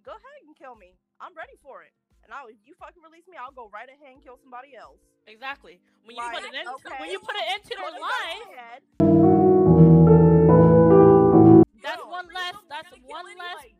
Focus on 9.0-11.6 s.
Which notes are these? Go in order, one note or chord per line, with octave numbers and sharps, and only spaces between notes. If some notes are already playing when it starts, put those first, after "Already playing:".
Already playing: G2 D#3 E4
F#4
E2 D#3
A4
A2 E3 B4
G4
A2 E3 F#4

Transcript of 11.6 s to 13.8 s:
that's Yo, one freedom, less. That's one less anyway.